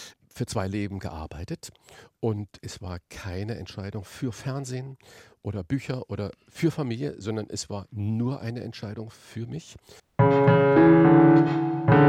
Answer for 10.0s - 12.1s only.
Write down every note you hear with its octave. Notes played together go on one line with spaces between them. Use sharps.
C#3
C#3
E3
D3
C#3
D3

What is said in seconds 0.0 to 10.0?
für zwei Leben gearbeitet und es war keine Entscheidung für Fernsehen oder Bücher oder für Familie, sondern es war nur eine Entscheidung für mich.